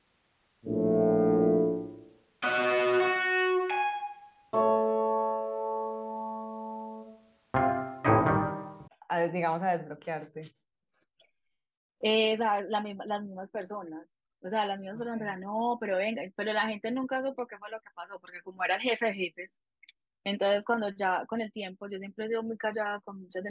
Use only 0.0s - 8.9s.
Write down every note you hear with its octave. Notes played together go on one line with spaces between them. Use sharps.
A#1 A2
F#4 D#5
F#4
G#5
A3 C#5
C3 F4
A1 A2 C3 D#4 E4 D#5
D#3 G3